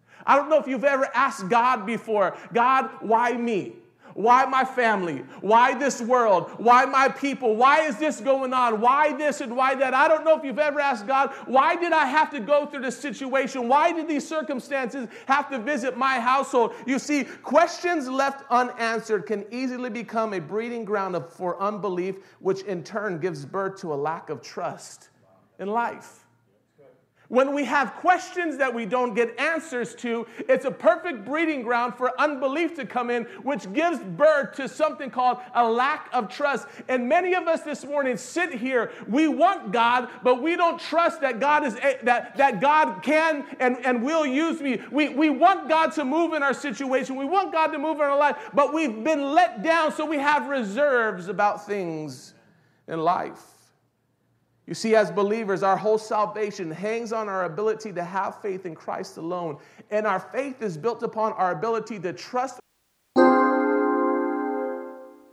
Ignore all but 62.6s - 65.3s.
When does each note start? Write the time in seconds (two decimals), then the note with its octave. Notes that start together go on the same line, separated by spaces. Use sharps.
63.16 C4 D4 F4 G#4 C5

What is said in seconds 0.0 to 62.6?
I don't know if you've ever asked God before, God, why me? Why my family? Why this world? Why my people? Why is this going on? Why this and why that? I don't know if you've ever asked God, why did I have to go through this situation? Why did these circumstances have to visit my household? You see, questions left unanswered can easily become a breeding ground for unbelief, which in turn gives birth to a lack of trust in life. When we have questions that we don't get answers to, it's a perfect breeding ground for unbelief to come in, which gives birth to something called a lack of trust. And many of us this morning sit here, we want God, but we don't trust that God is eh, that, that God can and, and will use me. We, we want God to move in our situation, we want God to move in our life, but we've been let down, so we have reserves about things in life. You see, as believers, our whole salvation hangs on our ability to have faith in Christ alone. And our faith is built upon our ability to trust